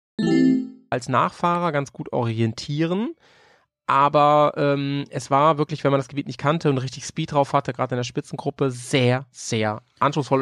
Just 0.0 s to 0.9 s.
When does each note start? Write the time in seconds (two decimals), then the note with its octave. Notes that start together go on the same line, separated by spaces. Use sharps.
0.19 A3
0.23 E3
0.27 G4
0.31 C4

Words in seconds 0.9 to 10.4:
als Nachfahrer ganz gut orientieren, aber ähm, es war wirklich, wenn man das Gebiet nicht kannte und richtig Speed drauf hatte, gerade in der Spitzengruppe, sehr, sehr anspruchsvoll.